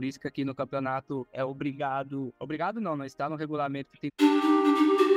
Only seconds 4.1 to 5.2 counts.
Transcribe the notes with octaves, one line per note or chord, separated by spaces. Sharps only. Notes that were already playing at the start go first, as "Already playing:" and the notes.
D4 G4
D#4
D4
D#4
F#4